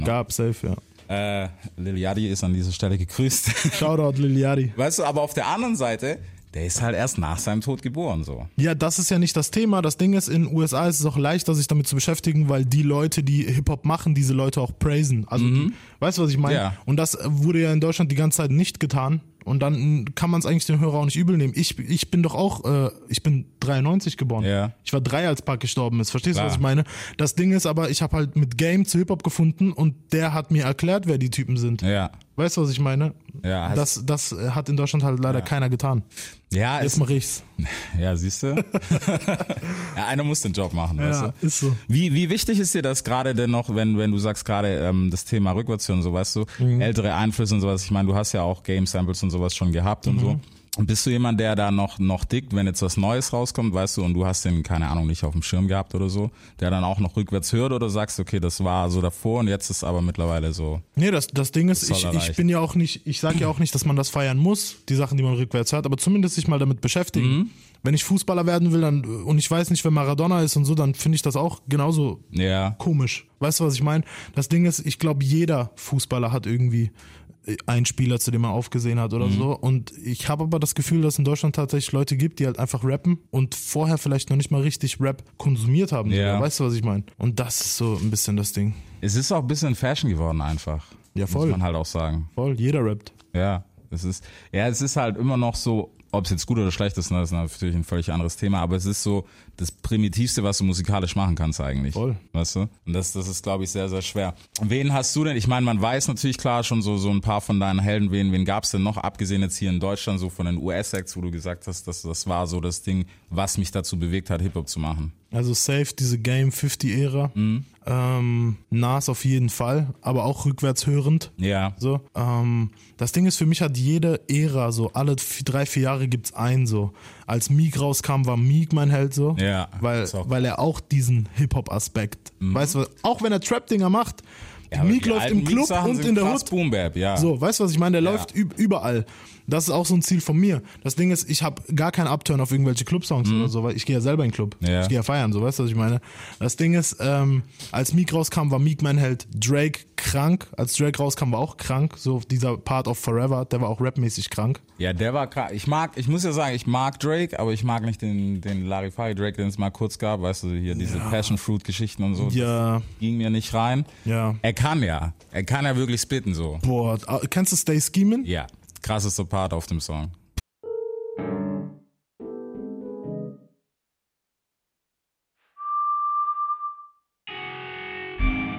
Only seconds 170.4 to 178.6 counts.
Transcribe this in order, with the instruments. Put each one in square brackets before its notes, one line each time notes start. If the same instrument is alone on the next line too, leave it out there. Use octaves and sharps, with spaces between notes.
[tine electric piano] A4 A#4
[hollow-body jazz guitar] F#2 [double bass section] A2 F#3 G3 [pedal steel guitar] D3
[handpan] B3 E4 G4 A4
G#3 C4 A4
G#4 B4
C#3 E3 G#3 D4 D#5
[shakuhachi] D6
[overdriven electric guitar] F#4 G#4
[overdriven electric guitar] F2 G#2 [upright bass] C4 C#4 [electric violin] D6